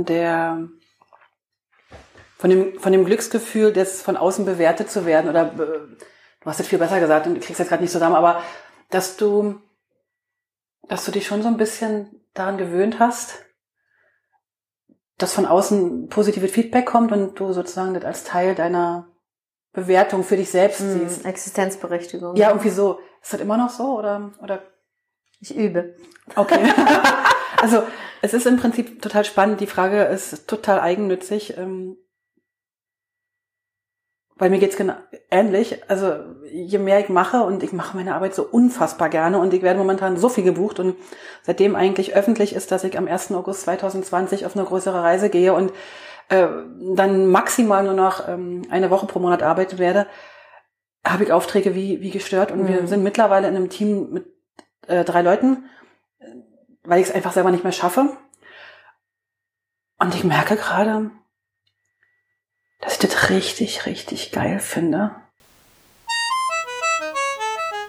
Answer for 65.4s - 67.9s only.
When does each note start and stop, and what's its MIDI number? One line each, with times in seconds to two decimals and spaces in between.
66.09 66.27 82
66.30 66.49 84
66.50 66.61 76
66.66 66.79 71
66.82 66.96 76
67.01 67.09 63
67.14 67.33 73
67.38 67.53 69
67.57 67.70 76
67.72 67.83 68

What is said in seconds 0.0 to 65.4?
der von dem, von dem Glücksgefühl, das von außen bewertet zu werden, oder äh, du hast es viel besser gesagt und kriegst jetzt gerade nicht zusammen, aber dass du, dass du dich schon so ein bisschen daran gewöhnt hast, dass von außen positives Feedback kommt und du sozusagen das als Teil deiner Bewertung für dich selbst hm, siehst. Existenzberechtigung. Ja, irgendwie so. Ist das immer noch so oder oder? Ich übe. Okay. also es ist im Prinzip total spannend. Die Frage ist total eigennützig. Weil mir geht's genau ähnlich. Also je mehr ich mache und ich mache meine Arbeit so unfassbar gerne und ich werde momentan so viel gebucht und seitdem eigentlich öffentlich ist, dass ich am 1. August 2020 auf eine größere Reise gehe und äh, dann maximal nur noch ähm, eine Woche pro Monat arbeiten werde, habe ich Aufträge wie, wie gestört und mhm. wir sind mittlerweile in einem Team mit äh, drei Leuten, weil ich es einfach selber nicht mehr schaffe. Und ich merke gerade, dass ich das richtig, richtig geil finde,